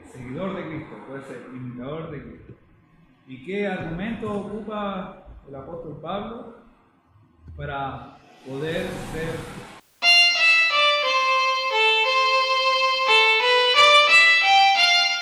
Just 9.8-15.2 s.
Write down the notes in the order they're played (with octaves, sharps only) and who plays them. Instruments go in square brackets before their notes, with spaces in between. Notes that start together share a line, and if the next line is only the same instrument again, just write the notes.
[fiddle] F5
E5
D5
C5
A4
C5
A4
B4
D5
E5
G5
F5